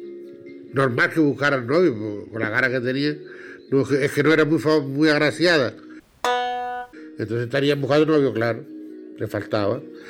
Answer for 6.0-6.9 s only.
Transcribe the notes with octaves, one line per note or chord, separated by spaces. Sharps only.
B3